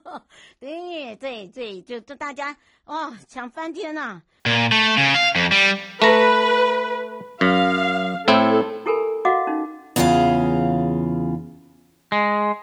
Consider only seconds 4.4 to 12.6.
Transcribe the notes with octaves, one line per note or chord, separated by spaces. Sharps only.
A#2
A3
C#3
F5
F2
G3
A3 B4 A#5
F#2 F5
A2 C4 E4 A4
E4 G4 A4 A#4 G#5 B5
F#4 D#5 F5 F#5 D6
C#4 D#4
E2 C#3 E4 F4 G#4 F5
G#3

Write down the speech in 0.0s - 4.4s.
对对对，就就大家哦抢翻天呐、啊！